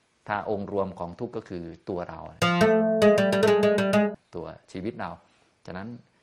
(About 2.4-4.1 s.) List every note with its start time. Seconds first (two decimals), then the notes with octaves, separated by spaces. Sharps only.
2.42 F3
2.61 A3
3.02 G#3
3.18 G3
3.33 G3
3.43 A3
3.47 G#3
3.63 G#3
3.78 G3
3.93 G#3